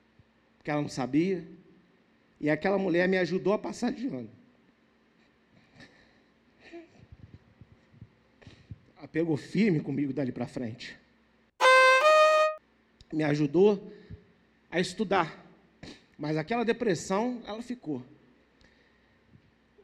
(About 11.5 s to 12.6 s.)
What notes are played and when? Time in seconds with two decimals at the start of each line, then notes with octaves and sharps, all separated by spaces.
11.61 C5
12.03 D#5